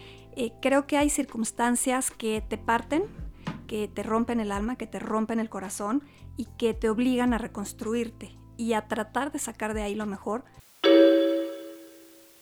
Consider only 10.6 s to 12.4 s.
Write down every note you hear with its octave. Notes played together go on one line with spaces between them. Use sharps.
E4 G4 G#4 A#4 C#5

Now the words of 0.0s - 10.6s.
Eh, creo que hay circunstancias que te parten, que te rompen el alma, que te rompen el corazón y que te obligan a reconstruirte y a tratar de sacar de ahí lo mejor,